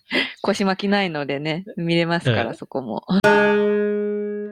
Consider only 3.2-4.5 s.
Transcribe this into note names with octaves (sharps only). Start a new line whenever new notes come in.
G#3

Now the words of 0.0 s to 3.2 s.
腰巻きないのでね、見れますから、うんそこも。